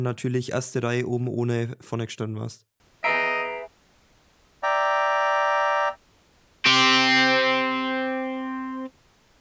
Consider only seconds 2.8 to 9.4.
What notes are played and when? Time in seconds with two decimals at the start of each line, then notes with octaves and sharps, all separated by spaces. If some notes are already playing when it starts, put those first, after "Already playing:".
3.04 G#4 B4 D#5 E5 A#5 C7 D7
4.63 D5 E5 G5 A#5
6.66 C4 G4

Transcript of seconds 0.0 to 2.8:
natürlich erste Reihe oben ohne vorne gestanden warst.